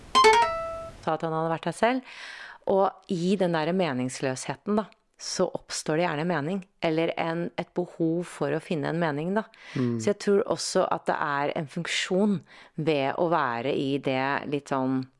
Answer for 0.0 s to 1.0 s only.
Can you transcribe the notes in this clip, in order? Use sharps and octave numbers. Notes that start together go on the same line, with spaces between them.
C6
A4
A#4
E5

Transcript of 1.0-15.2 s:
sa at han hadde vært der selv. Og i den derre meningsløsheten, da, så oppstår det gjerne mening. Eller en, et behov for å finne en mening, da. Mm. Så jeg tror også at det er en funksjon ved å være i det litt sånn